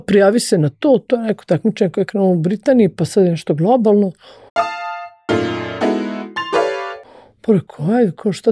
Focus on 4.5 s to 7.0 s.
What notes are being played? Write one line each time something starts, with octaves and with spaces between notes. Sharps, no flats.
F5 A5 D#6
F#2 A#2 A3 D#4 F4
G#3 B3 D#4 E4 F#4 A4
C6 A6 F7
G4 A4 B4 C#5 D5 F5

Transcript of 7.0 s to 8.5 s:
pa rekao, ajde, kao šta